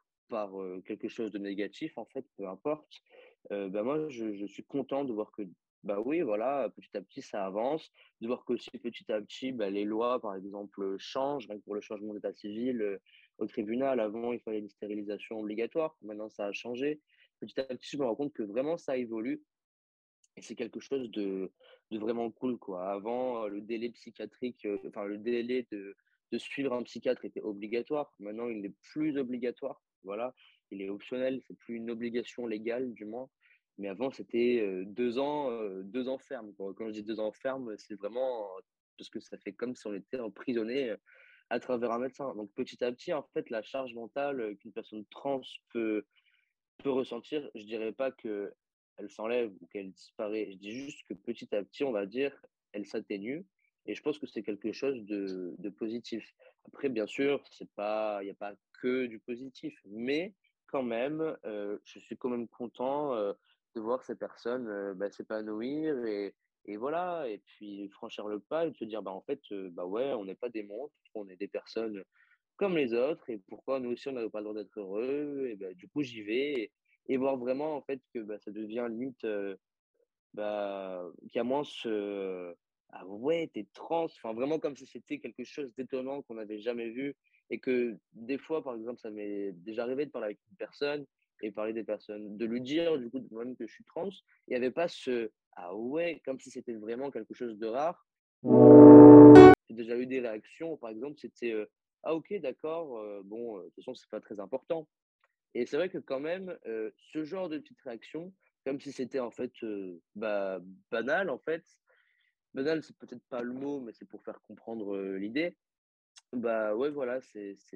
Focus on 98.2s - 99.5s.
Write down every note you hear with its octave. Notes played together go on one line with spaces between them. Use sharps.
B2 A3 D4
F#4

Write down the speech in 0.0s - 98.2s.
par quelque chose de négatif, en fait, peu importe, ben moi, je, je, suis content de voir que, bah oui, voilà, petit à petit, ça avance, de voir qu'aussi petit à petit, bah, les lois, par exemple, changent, même pour le changement d'état civil au tribunal. Avant, il fallait une stérilisation obligatoire, maintenant, ça a changé petit à petit, je me rends compte que vraiment ça évolue. Et c'est quelque chose de, de, vraiment cool. Quoi. Avant, le délai psychiatrique, euh, enfin, le délai de, de, suivre un psychiatre était obligatoire. Maintenant, il n'est plus obligatoire. Voilà, il est optionnel. C'est plus une obligation légale, du moins. Mais avant, c'était euh, deux ans, euh, deux ans ferme. Quand je dis deux ans ferme, c'est vraiment parce que ça fait comme si on était emprisonné à travers un médecin. Donc, petit à petit, en fait, la charge mentale qu'une personne trans peut, peut ressentir, je dirais pas que elle s'enlève ou qu'elle disparaît. Je dis juste que petit à petit, on va dire, elle s'atténue. Et je pense que c'est quelque chose de, de, positif. Après, bien sûr, c'est pas, il n'y a pas que du positif, mais quand même, euh, je suis quand même content euh, de voir ces personnes euh, bah, s'épanouir et, et, voilà, et puis franchir le pas et se dire, bah, en fait, bah ouais, on n'est pas des monstres, on est des personnes comme les autres et pourquoi nous aussi on n'avait pas le droit d'être heureux et ben, du coup j'y vais et, voir vraiment en fait que bah, ça devient limite euh, bah, qu'il y a moins ce ah ouais t'es trans enfin vraiment comme si c'était quelque chose d'étonnant qu'on n'avait jamais vu et que des fois par exemple ça m'est déjà arrivé de parler avec une personne et parler des personnes de lui dire du coup moi-même que je suis trans il n'y avait pas ce ah ouais comme si c'était vraiment quelque chose de rare